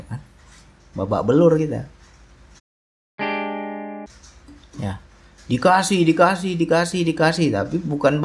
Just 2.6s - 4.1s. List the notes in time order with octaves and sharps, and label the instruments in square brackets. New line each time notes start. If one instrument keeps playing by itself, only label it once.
[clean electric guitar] G#3 D4 G4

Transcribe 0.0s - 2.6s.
kan? Babak belur kita.